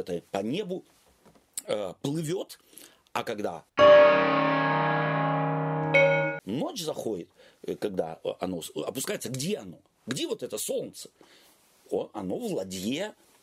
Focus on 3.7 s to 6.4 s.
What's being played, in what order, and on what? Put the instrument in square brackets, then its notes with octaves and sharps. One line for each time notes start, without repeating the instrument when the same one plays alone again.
[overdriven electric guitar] D#3 C#4 [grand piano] D5 [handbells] C#6
[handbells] C#5 C#7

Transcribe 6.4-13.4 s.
ночь заходит, э, когда оно опускается, где оно? Где вот это солнце? Оно в ладье,